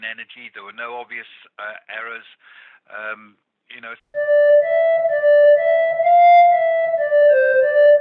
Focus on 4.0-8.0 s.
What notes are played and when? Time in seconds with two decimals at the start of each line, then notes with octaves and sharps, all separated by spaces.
4.16 D5
4.63 E5
5.10 D5
5.58 E5
6.04 F5
6.52 E5
6.99 D5
7.30 C5
7.62 D5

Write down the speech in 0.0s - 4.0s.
energy. There were no obvious uh, errors. Um, you know,